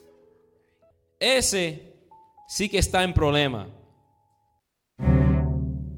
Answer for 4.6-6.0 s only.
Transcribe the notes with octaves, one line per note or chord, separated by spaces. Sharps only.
D2 C3 F#3